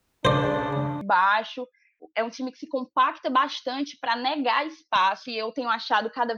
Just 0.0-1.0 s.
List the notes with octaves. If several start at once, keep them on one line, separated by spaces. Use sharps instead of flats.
C#3 D4 C5 D5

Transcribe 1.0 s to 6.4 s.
e baixo é um time que se compacta bastante para negar espaço, e eu tenho achado cada